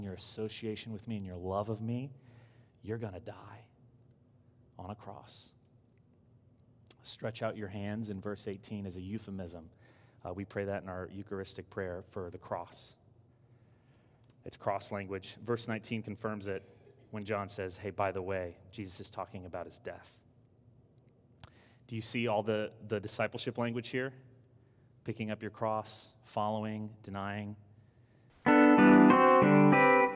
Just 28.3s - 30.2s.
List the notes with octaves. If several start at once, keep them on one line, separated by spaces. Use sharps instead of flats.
B3 D4 A4
E3 G3 B3 D4
C4 F#4 C5
D3 G3 D4
C4 G4 B4